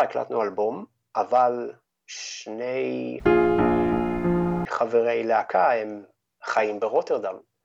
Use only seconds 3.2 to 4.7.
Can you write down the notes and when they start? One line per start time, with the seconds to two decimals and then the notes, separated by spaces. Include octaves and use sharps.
3.25 A#1 F4 G#4
3.58 A#1
3.92 A#1
4.24 F3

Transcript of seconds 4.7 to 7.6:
חברי להקה הם חיים ברוטרדם,